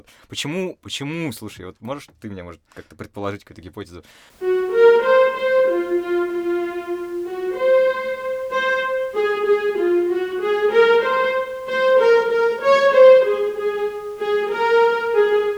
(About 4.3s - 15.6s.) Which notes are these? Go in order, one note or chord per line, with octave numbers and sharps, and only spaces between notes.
F#4
A#4
C5
C5
F4
F4
F4
F#4
C5
C5
G#4
G#4
F4
F#4
G#4
A#4
C5
C5
A#4
A#4
C#5
C5
G#4
G#4
G#4
A#4
G#4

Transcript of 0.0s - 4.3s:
вот. Почему, почему, слушай, вот можешь ты меня, может, как-то предположить какую-то гипотезу,